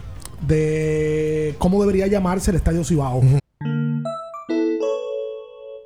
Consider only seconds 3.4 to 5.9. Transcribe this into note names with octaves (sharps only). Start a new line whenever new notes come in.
D3 A#3
E5 E6
D6
B3 E4 A4
A4 B4 C#5